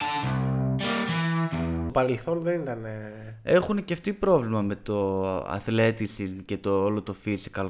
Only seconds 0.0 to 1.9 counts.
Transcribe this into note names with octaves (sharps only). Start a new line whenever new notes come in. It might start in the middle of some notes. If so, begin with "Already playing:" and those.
D3 A5
C2
G3 A#3
E3
E2